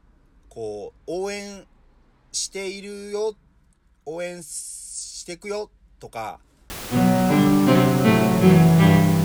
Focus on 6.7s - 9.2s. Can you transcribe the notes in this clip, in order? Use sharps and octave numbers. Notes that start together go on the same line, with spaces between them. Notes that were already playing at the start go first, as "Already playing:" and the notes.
B2 F#3 B3
D3 G3 D4
C3 F#3 C4
A2 A3
F#2 E3 F#3
G2 G3